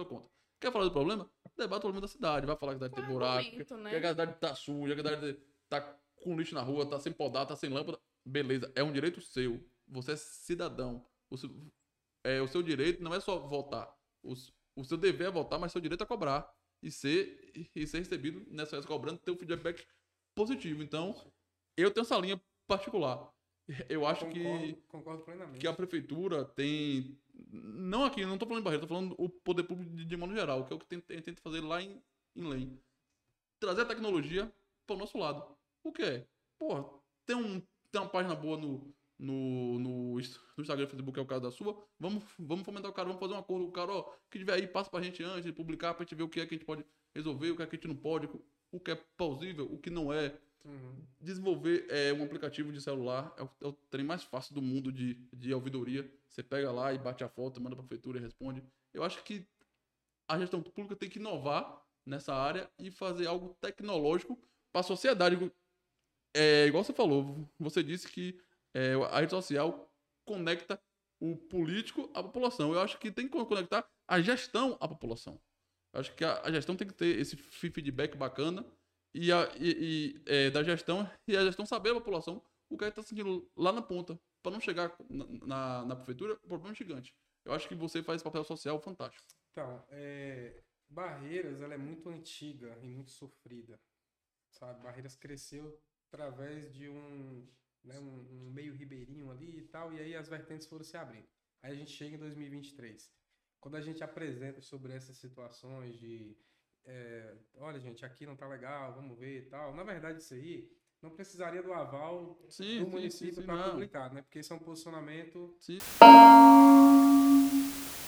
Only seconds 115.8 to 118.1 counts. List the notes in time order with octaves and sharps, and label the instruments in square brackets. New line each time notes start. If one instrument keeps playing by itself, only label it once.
[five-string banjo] A#3 [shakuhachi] C#4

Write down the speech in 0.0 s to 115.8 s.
contra. Quer falar do problema? Debate o problema da cidade. Vai falar que a cidade tem Com buraco, né? que a cidade tá suja, que a cidade tá com lixo na rua, tá sem podar, tá sem lâmpada. Beleza, é um direito seu. Você é cidadão. O seu, é, o seu direito não é só votar. O, o seu dever é votar, mas seu direito é cobrar. E ser, e ser recebido nessa cobrando, ter um feedback positivo. Então, eu tenho essa linha particular. Eu acho que Concordo, concordo plenamente. que a prefeitura tem. Não aqui, não tô falando em Barreira, tô falando o poder público de, de modo geral, que é o que tem- tem- tenta fazer lá em, em Lem. Trazer a tecnologia para o nosso lado. O que é? Porra, tem, um, tem uma página boa no, no, no, Inst- no Instagram Facebook, é o caso da sua. Vamos, vamos fomentar o cara, vamos fazer um acordo com o cara, ó, que tiver aí, passa pra gente antes de publicar, pra gente ver o que é que a gente pode resolver, o que é que a gente não pode, o que é plausível, o que não é Uhum. desenvolver é, um aplicativo de celular é o, é o trem mais fácil do mundo de, de ouvidoria. Você pega lá e bate a foto, manda pra prefeitura e responde. Eu acho que a gestão pública tem que inovar nessa área e fazer algo tecnológico para a sociedade. É, igual você falou, você disse que é, a rede social conecta o político à população. Eu acho que tem que conectar a gestão à população. Eu acho que a, a gestão tem que ter esse feedback bacana e, a, e, e, é, da gestão e a gestão saber a população o que está sentindo lá na ponta, para não chegar na, na, na prefeitura, problema gigante. Eu acho que você faz papel social fantástico. Então, é, Barreiras ela é muito antiga e muito sofrida, sabe? Barreiras cresceu através de um, né, um, um meio ribeirinho ali e tal, e aí as vertentes foram se abrindo. Aí a gente chega em 2023. Quando a gente apresenta sobre essas situações de é, olha, gente, aqui não tá legal, vamos ver e tal. Na verdade, isso aí não precisaria do aval sim, do município para publicar, né? Porque isso é um posicionamento